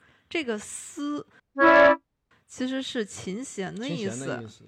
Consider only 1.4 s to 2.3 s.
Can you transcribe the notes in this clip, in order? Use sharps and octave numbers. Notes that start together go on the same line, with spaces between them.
C#4 E4 D5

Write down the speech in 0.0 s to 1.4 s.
这个“私”